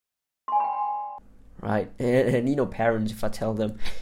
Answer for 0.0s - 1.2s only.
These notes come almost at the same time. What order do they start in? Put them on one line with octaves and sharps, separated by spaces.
C6 G#5 D5 B5 G5